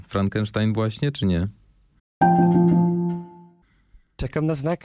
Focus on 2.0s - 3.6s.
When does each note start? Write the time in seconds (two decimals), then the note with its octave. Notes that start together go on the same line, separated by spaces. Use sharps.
2.21 F3 G5
2.38 F3
2.54 F3
2.71 F3